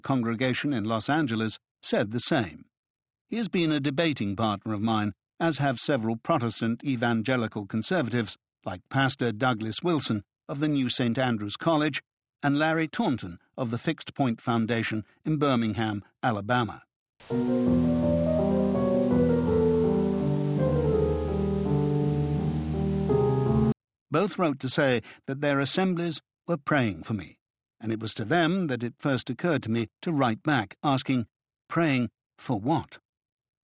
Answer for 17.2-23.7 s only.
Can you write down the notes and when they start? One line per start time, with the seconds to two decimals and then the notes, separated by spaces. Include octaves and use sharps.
17.30 B2 A#4
17.48 C5
17.66 E2 C5
17.84 D5
18.03 E2 D5
18.26 D#5
18.39 G3
18.51 C5
18.74 B2 C#5
18.93 C5
19.11 E2 B4
19.29 A#4
19.47 E2 A4
19.84 G3
20.20 D3
20.56 D#2 C5
20.67 B4
20.75 A#4
20.84 A4
20.92 D#2 G#4
21.28 G3
21.65 D3
22.01 D#2
22.37 D#2
22.73 G3
23.09 C3 G#4
23.46 D2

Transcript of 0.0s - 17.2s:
congregation in Los Angeles, said the same. He has been a debating partner of mine, as have several Protestant evangelical conservatives like Pastor Douglas Wilson of the New St. Andrews College and Larry Taunton of the Fixed Point Foundation in Birmingham, Alabama.